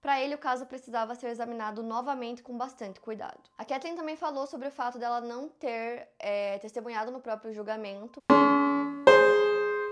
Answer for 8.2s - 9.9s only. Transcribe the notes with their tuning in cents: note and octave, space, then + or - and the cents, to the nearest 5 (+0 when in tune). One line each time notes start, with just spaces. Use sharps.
C#4 +40 G#4 +35 C6 +0
G#4 +0 C5 +0